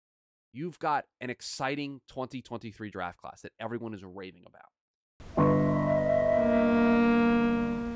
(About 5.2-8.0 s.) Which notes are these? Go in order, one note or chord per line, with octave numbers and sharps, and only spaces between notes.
G1 D#5 E5 C6 C#6
A#3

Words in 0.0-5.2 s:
You've got an exciting 2023 draft class that everyone is raving about.